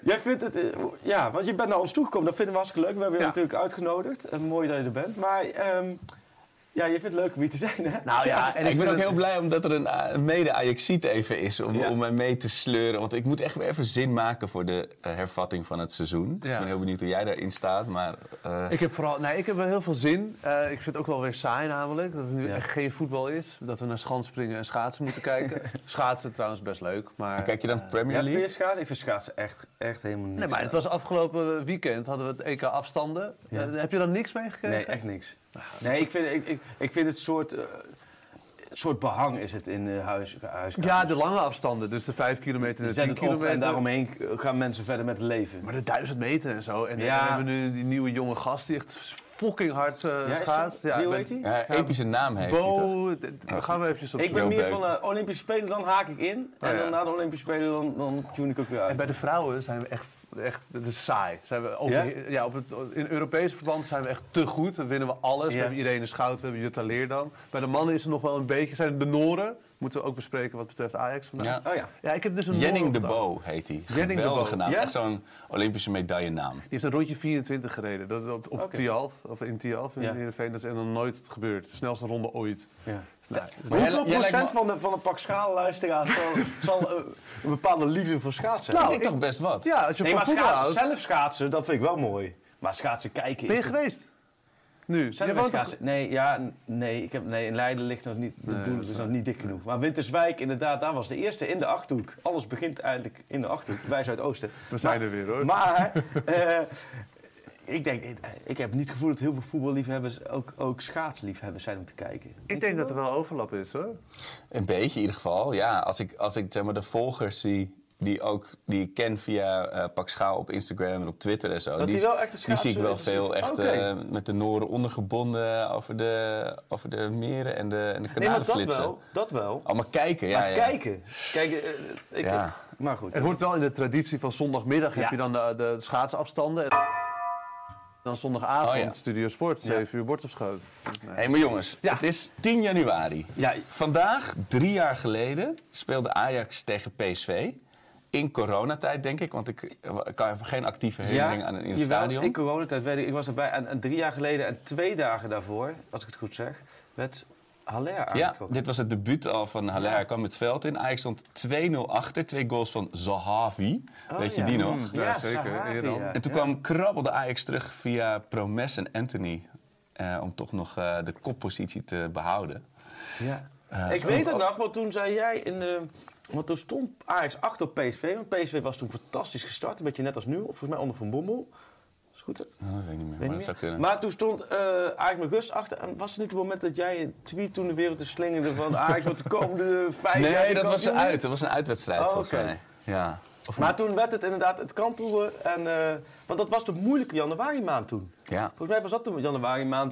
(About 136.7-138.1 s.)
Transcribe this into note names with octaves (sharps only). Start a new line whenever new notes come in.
F5 B5 D6 D#6 A6 D#7